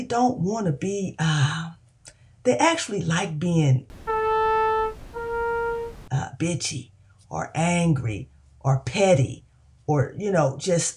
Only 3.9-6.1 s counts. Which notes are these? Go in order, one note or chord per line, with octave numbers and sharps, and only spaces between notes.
A4
A#4